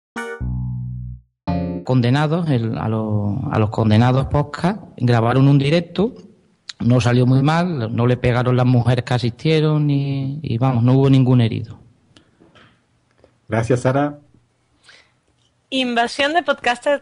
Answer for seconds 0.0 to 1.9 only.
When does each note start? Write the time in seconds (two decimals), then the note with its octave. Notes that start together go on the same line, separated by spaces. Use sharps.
0.16 A#3 G4 A#4 D5 F#5
0.41 B1
1.47 F2 C#3 F3 D4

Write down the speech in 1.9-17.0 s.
condenados, a, los, condenados podcast, grabaron un directo no salió muy mal, no le pegaron las mujeres que asistieron y vamos, no hubo ningún herido. Gracias, Sara. Invasión de podcasters